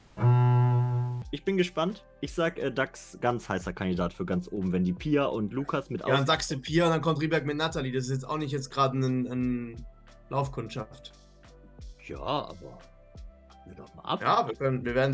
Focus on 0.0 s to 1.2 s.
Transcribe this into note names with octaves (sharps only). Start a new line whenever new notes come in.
B2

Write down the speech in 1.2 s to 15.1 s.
Ich bin gespannt. Ich sag, äh, Dax ganz heißer Kandidat für ganz oben, wenn die Pia und Lukas mit Ja, dann sagst du Pia und dann kommt Rieberg mit Natalie. Das ist jetzt auch nicht jetzt gerade ein, ein Laufkundschaft. Ja, aber. Wir doch mal ab. Ja, wir, können, wir werden